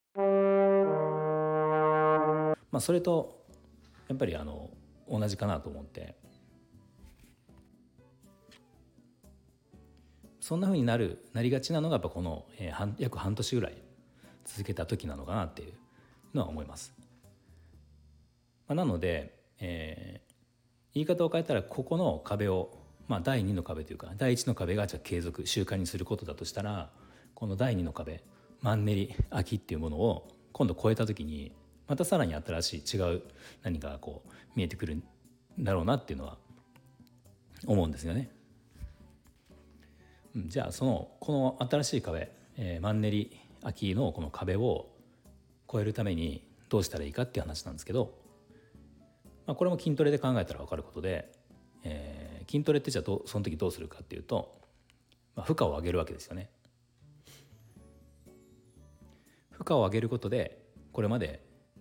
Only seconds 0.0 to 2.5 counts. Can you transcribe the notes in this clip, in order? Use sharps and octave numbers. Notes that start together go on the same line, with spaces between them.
G3
D#3
D#3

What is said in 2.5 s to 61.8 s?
まあ、それとやっぱりあの同じかなと思ってそんなふうになるなりがちなのがやっぱこの、えー、約半年ぐらい続けた時なのかなっていうのは思います。まあ、なので、えー、言い方を変えたらここの壁を、まあ、第2の壁というか第1の壁がじゃ継続習慣にすることだとしたら この第2の壁 マンネリ飽きっていうものを今度超えた時にまたさらに新しい違う何かがこう見えてくるんだろうなっていうのは思うんですよね。じゃあそのこの新しい壁、えー、マンネリ秋のこの壁を超えるためにどうしたらいいかっていう話なんですけど、まあ、これも筋トレで考えたら分かることで、えー、筋トレってじゃあどその時どうするかっていうと、まあ、負荷を上げるわけですよね。負荷を上げることでこれまで